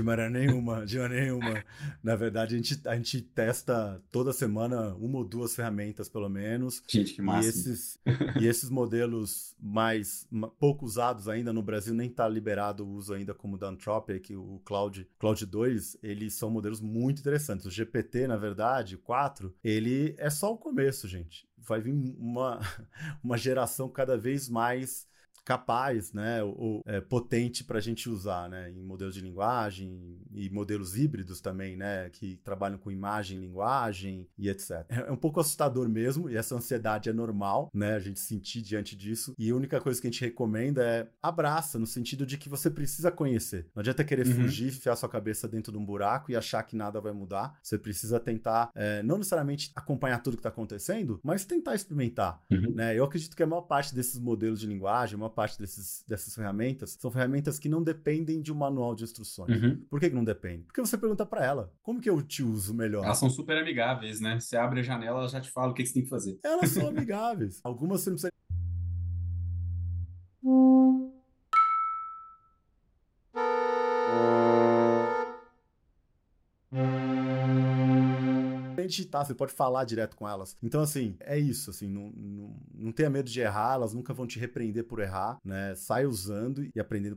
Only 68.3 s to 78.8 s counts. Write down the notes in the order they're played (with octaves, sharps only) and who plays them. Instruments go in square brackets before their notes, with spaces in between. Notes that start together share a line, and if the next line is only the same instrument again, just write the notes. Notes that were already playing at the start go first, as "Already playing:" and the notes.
[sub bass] F2
[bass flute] C4
[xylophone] E6 C#7
[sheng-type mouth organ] B3 A4 A#4
[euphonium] A#2
[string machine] C3 C4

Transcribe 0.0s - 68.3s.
maneira nenhuma, de maneira nenhuma. Na verdade, a gente, a gente testa toda semana uma ou duas ferramentas, pelo menos. Gente, que massa. E esses, e esses modelos mais pouco usados ainda no Brasil, nem está liberado o uso ainda como o da Anthropic, o Cloud, Cloud 2, eles são modelos muito interessantes. O GPT, na verdade, o 4, ele é só o começo, gente. Vai vir uma, uma geração cada vez mais capaz, né, ou é, potente para a gente usar, né, em modelos de linguagem e modelos híbridos também, né, que trabalham com imagem, linguagem e etc. É, é um pouco assustador mesmo e essa ansiedade é normal, né, a gente sentir diante disso. E a única coisa que a gente recomenda é abraça no sentido de que você precisa conhecer. Não adianta querer uhum. fugir, enfiar sua cabeça dentro de um buraco e achar que nada vai mudar. Você precisa tentar, é, não necessariamente acompanhar tudo que está acontecendo, mas tentar experimentar, uhum. né? Eu acredito que a maior parte desses modelos de linguagem, a maior parte desses, dessas ferramentas são ferramentas que não dependem de um manual de instruções. Uhum. Por que, que não depende? Porque você pergunta para ela, como que eu te uso melhor? Elas são super amigáveis, né? Você abre a janela, ela já te fala o que, que você tem que fazer. Elas são amigáveis. Algumas você não precisa